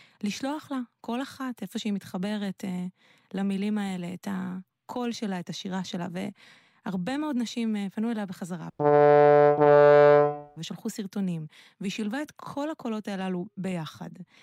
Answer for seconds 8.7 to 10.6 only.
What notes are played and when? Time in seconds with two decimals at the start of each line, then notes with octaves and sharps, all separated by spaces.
8.80 D3
9.59 D3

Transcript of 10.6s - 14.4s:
ושלחו סרטונים, והיא שילבה את כל הקולות הללו ביחד,